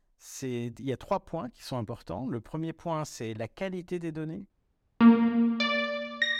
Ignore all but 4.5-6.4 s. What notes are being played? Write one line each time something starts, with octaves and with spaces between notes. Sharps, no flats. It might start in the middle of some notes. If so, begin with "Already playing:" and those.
A#3
D5
A#6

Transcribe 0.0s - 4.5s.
c'est il y a trois points qui sont importants. Le premier point, c'est la qualité des données.